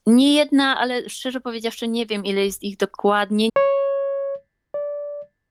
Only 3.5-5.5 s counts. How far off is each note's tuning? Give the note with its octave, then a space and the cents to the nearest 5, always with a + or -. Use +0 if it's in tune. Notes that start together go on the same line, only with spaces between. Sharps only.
C#5 -5
D5 -15